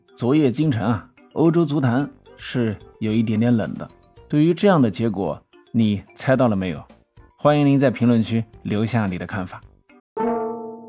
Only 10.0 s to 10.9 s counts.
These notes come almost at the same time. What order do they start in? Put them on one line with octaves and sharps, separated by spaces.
A4 A3 A#3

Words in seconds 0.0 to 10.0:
昨夜今晨啊，欧洲足坛是有一点点冷的。对于这样的结果，你猜到了没有？欢迎您在评论区留下你的看法。